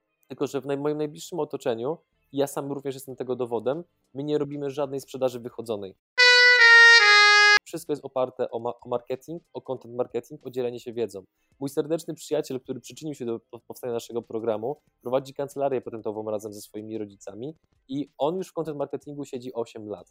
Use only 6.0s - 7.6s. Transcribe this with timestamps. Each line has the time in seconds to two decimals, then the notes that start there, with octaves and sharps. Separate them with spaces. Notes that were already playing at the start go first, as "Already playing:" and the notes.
6.19 B4
6.59 A#4
7.00 G#4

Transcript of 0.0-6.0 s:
tylko że w moim najbliższym otoczeniu ja sam również jestem tego dowodem. My nie robimy żadnej sprzedaży wychodzonej.